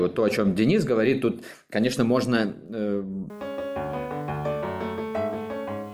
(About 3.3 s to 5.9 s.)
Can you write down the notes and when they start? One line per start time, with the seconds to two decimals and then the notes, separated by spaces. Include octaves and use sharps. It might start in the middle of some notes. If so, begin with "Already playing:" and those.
Already playing: G#3
3.41 C#4
3.58 C#4
3.76 D2
3.93 B3
4.11 D3
4.28 D2
4.45 A3 D5
4.63 F#2
4.80 A3
4.98 A3
5.15 G#2 E5
5.33 A3
5.50 C#4
5.67 G#2